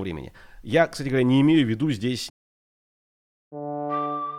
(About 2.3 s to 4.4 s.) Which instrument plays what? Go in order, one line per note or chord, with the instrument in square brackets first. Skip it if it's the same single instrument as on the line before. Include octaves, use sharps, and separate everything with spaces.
[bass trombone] D3
[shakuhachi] D6